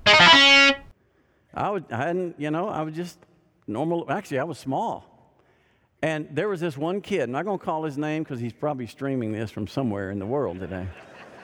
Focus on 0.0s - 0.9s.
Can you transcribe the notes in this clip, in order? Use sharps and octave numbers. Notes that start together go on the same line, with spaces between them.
G#3
D#4
F3
E4
C#4